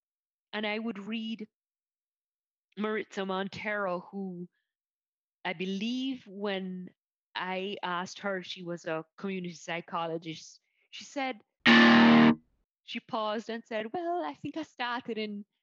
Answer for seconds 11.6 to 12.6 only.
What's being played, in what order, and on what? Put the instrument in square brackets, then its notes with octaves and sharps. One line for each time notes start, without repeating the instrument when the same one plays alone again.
[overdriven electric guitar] D#2 A#2